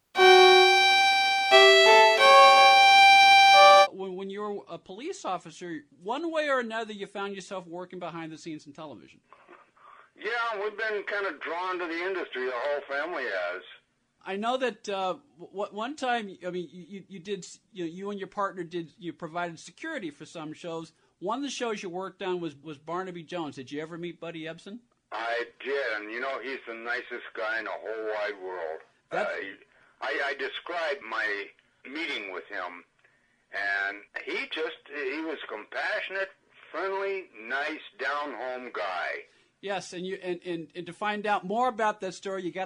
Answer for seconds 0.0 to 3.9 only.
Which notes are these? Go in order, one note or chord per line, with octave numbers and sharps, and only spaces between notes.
F#4 G5
G4 E5
A4
C#5 G5
D5